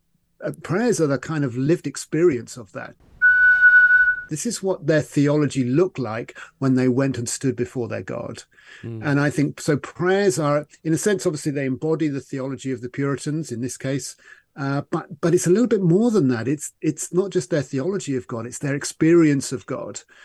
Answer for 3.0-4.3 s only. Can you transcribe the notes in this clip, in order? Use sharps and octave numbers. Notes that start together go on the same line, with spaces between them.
F#6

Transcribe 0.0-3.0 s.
Uh, prayers are the kind of lived experience of that.